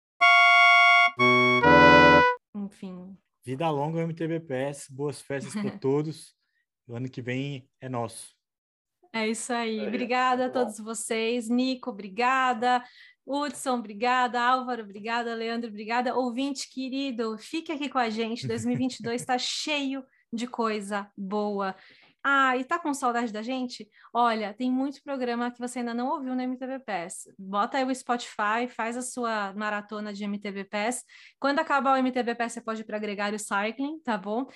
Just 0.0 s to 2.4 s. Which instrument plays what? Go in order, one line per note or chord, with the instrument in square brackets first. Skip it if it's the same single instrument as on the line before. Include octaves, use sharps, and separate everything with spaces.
[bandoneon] F5 C#6
B2 C#6
[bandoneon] E2 D3 [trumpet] B4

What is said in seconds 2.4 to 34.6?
enfim. Vida longa MTBPS, boas festas para todos. O ano que vem é nosso. É isso aí. Obrigada a todos vocês. Nico, obrigada. Hudson, obrigada. Álvaro, obrigada. Leandro, obrigada. Ouvinte querido, fique aqui com a gente. 2022 está cheio de coisa boa. Ah, e tá com saudade da gente? Olha, tem muito programa que você ainda não ouviu no MTV Pass. Bota aí o Spotify, faz a sua maratona de MTV Pass. Quando acabar o MTV Pass, você pode ir para Gregário Cycling, tá bom?